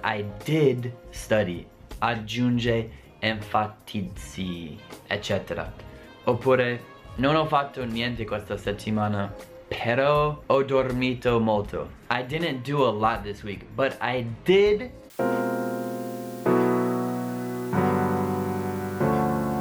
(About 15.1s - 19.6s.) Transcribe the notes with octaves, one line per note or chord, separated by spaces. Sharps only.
B2 G#3 C4 F4 A#4
B2 F#3 B3 E4 A4
G2 D3 F#3 B3
D2 D3 F3 A3 C#4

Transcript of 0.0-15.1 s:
I did study. Aggiunge, enfatizzi, eccetera. Oppure, non ho fatto niente questa settimana, però ho dormito molto. I didn't do a lot this week, but I did